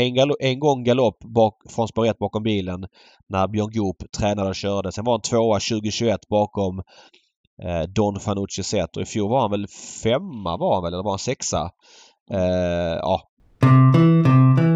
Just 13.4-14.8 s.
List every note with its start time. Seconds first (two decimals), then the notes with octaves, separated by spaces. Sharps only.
13.63 C3
13.94 E3
14.25 C3
14.57 E3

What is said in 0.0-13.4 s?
En, gal en gång galopp bak, från spår 1 bakom bilen när Björn Goop tränade och körde. Sen var han tvåa 2021 bakom eh, Don Fanucci Zet och i fjol var han väl femma var han väl eller var han sexa? Eh, ja,